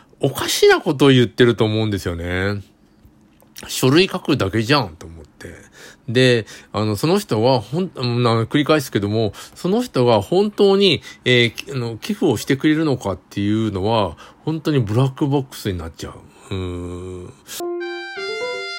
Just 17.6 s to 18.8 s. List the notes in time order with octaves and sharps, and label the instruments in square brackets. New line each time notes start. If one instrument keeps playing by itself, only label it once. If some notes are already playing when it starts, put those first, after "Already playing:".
Already playing: [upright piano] F4
[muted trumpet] G5
[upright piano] G4 [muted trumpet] F5
[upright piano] A4
B4
G4